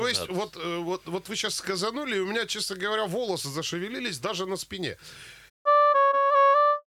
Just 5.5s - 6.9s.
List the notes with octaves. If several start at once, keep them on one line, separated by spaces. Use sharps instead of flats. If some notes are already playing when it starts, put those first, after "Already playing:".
D5
C#5
C#5
D5
C#5
D5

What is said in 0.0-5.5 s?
назад. есть вот, э, вот, вот вы сейчас сказанули, и у меня, честно говоря, волосы зашевелились даже на спине.